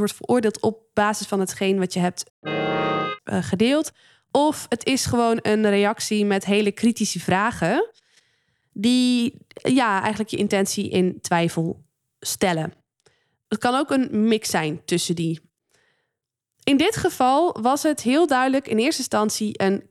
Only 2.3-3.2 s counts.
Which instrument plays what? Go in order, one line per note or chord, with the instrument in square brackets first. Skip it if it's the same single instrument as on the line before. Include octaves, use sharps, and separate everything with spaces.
[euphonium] A2 [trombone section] D#3 F#3 [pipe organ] G#4 C5 D#6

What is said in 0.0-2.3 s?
wordt veroordeeld op basis van hetgeen wat je hebt